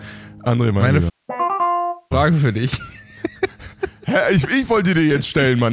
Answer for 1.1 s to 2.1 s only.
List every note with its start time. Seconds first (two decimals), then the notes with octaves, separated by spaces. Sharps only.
1.29 B3
1.39 F4
1.50 G4
1.60 F4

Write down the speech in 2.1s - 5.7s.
Frage für dich. Hä, ich, ich wollte dir jetzt stellen, Mann.